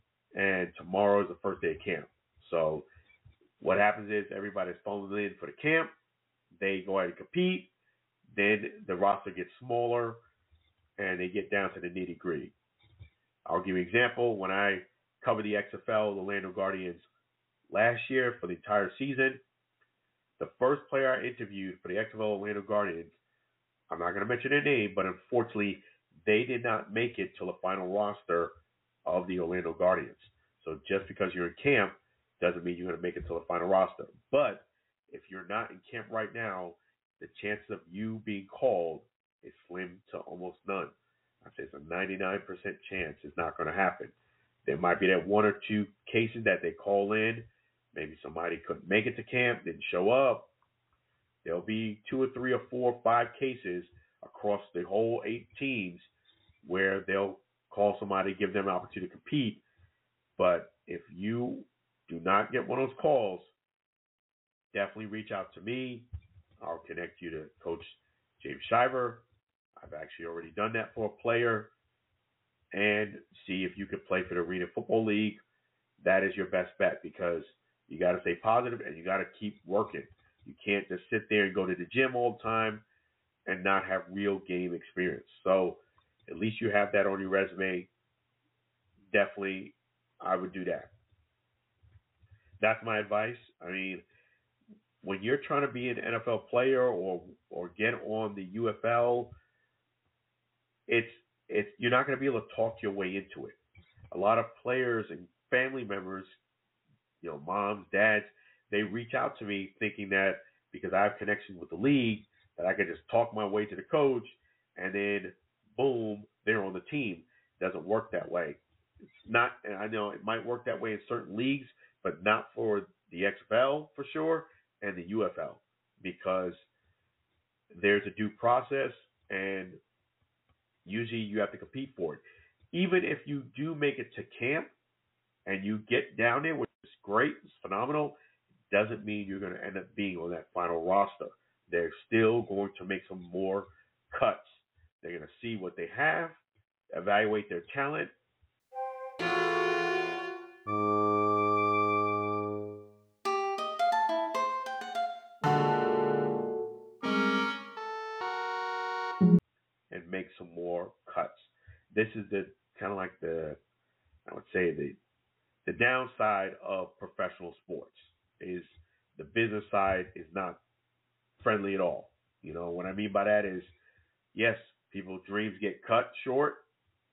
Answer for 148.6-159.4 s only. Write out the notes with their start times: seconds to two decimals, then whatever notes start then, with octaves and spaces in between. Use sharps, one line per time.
148.72 C5 G5
149.19 E2 A2 F4 F#4
150.68 G#2 D6
153.25 G4
153.58 D#5
153.79 F5
153.92 A5
154.09 E4
154.35 C5
154.66 G5
154.81 F#5
154.95 F5
155.44 A#2 D3 G#3 F#4 A4
157.03 G3 G#3 C4 C#4 A#4 A#5 D6
157.77 A4
158.21 F#4 A#4
159.21 F3 F#3 G#3